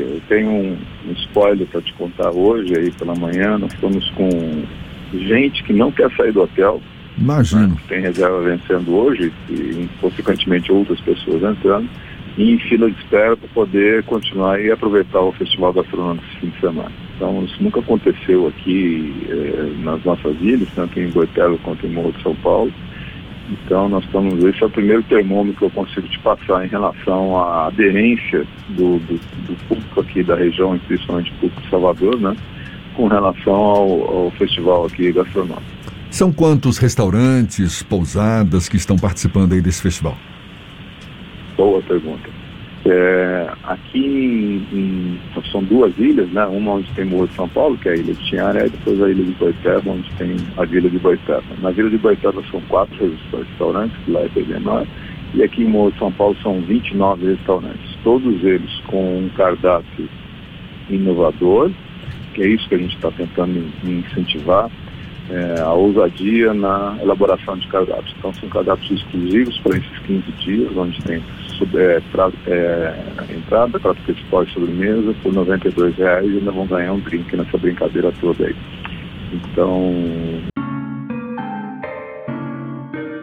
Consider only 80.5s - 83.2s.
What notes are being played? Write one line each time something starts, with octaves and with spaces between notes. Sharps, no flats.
C#3 A3 C#4
A#3 B4
D3 G#3 C4 G5 A5
A4 C5 D5 D#5
C#3 A#3 C#4 D4 E4
D#4 A#4 D5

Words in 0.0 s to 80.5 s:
Eu tenho um, um spoiler para te contar hoje, aí pela manhã, nós estamos com gente que não quer sair do hotel, Imagino. Né, tem reserva vencendo hoje e, consequentemente, outras pessoas entrando em fila de espera para poder continuar e aproveitar o Festival Gastronômico esse fim de semana. Então, isso nunca aconteceu aqui eh, nas nossas ilhas, tanto em Boitelo quanto em Morro de São Paulo. Então, nós estamos, esse é o primeiro termômetro que eu consigo te passar em relação à aderência do, do, do público aqui da região, principalmente público de Salvador, né, com relação ao, ao festival aqui gastronômico. São quantos restaurantes, pousadas que estão participando aí desse festival? Boa pergunta. É, aqui em, em, são duas ilhas, né? Uma onde tem Morro de São Paulo, que é a ilha de Tinharé, e depois a ilha de Boiteba, onde tem a vila de Boiteba. Na vila de Boiteba são quatro restaurantes, lá é menor, e aqui em Morro de São Paulo são 29 restaurantes, todos eles com um cardápio inovador, que é isso que a gente está tentando incentivar, é, a ousadia na elaboração de cardápios. Então são cardápios exclusivos para esses 15 dias, onde tem é, pra, é, entrada, prato principal e sobremesa por R$ reais e ainda vão ganhar um drink nessa brincadeira toda aí. Então,